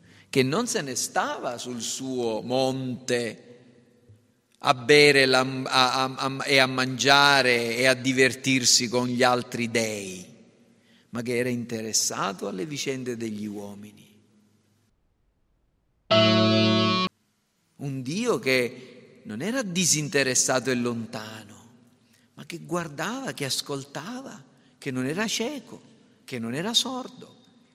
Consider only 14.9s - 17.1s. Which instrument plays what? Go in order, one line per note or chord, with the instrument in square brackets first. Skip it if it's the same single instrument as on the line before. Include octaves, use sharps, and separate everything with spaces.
[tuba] A2 [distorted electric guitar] F#3 [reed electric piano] E5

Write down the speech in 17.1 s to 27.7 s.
Un Dio che non era disinteressato e lontano, ma che guardava, che ascoltava, che non era cieco, che non era sordo